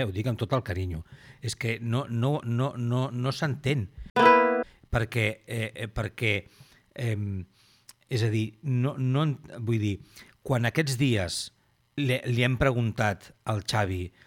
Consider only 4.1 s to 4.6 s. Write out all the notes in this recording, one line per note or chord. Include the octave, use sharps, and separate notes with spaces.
A#3 B3 E4 B4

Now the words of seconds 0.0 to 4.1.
ho dic amb tot el carinyo. És que no, no, no, no, no s'entén,